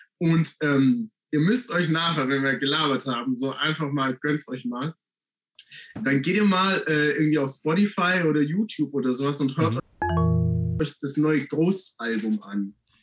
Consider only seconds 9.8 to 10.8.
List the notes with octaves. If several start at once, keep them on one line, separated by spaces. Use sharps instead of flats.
F2
E3
A#2